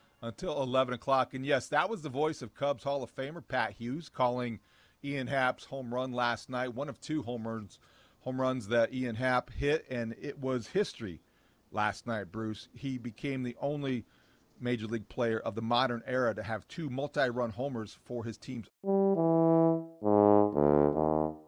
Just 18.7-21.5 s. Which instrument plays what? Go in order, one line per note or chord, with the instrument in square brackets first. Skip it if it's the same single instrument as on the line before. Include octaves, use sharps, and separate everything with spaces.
[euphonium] G3
E3
G#2
D2
D#2